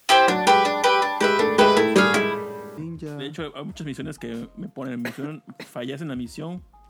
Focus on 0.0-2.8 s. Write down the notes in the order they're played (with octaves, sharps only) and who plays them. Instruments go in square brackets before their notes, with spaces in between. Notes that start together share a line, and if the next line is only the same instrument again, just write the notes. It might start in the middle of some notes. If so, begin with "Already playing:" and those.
[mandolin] E4 G4 C5
[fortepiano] F#3 [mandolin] D4
[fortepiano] G#3 [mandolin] G4 B4 E5
[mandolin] D4
G4 B4 E5
D4
[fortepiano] G#3 [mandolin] G4 B4 E5
[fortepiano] A3 [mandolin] D4
[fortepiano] G#3 [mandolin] G4 B4 E5
[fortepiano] A3 [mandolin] E4
[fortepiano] G3 [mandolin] G#4 C#5 F5
[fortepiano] G#3 [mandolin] E4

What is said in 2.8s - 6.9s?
De hecho, hay muchas misiones que me ponen misión, fallas en la misión.